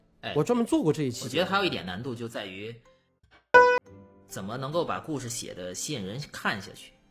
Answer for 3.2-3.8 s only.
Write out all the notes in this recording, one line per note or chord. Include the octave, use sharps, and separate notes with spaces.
B4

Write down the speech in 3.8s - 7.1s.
怎么能够把故事写的吸引人看下去，